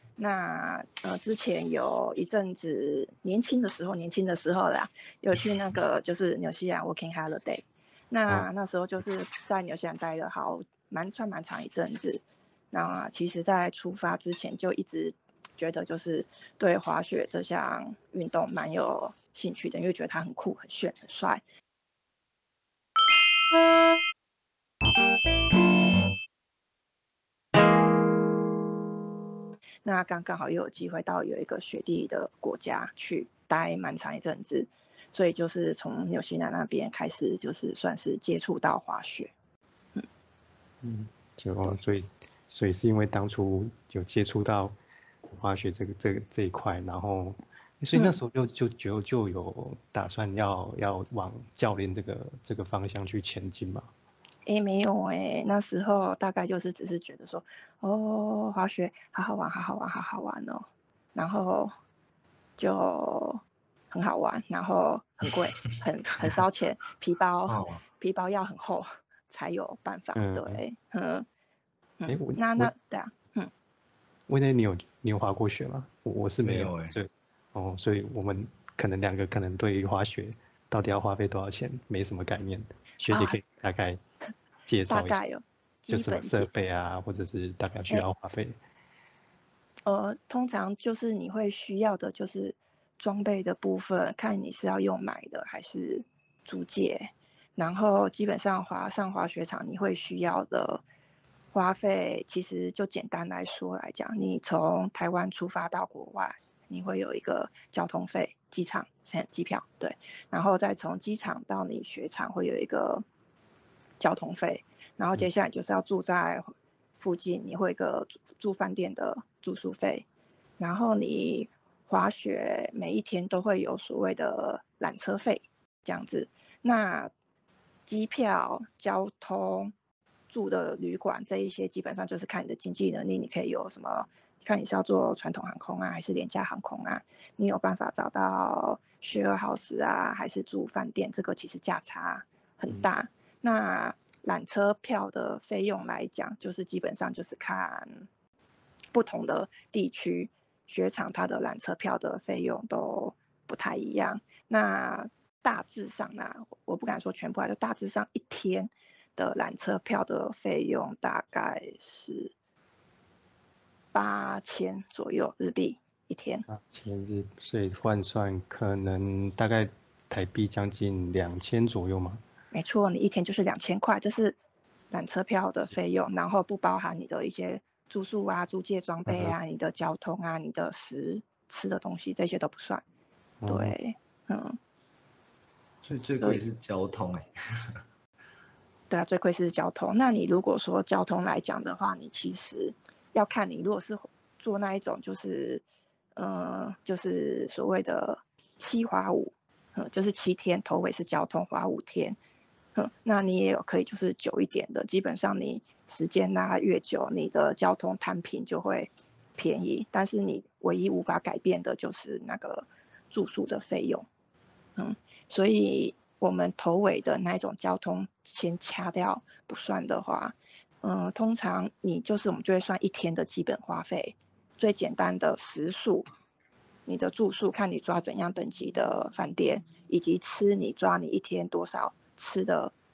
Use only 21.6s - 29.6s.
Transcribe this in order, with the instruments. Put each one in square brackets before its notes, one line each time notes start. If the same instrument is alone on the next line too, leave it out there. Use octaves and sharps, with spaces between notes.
[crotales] E6 G7
C7 D#7 F7
[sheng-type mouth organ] E4
[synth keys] C#2 F#2 A2 [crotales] E7 G7
[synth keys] G3 A#3 G5 [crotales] E7
[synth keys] A1 E4 D6
[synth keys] D3 E4 F4 [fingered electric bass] F#3 A#3
[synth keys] G2
[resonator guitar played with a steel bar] E3 G#3 A#3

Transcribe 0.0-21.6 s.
那呃，之前有一阵子年轻的时候，年轻的时候啦，有去那个 就是纽西兰 working holiday。那那时候就是在纽西兰待了好蛮算蛮长一阵子。那其实，在出发之前就一直觉得就是对滑雪这项运动蛮有兴趣的，因为觉得它很酷、很炫、很帅。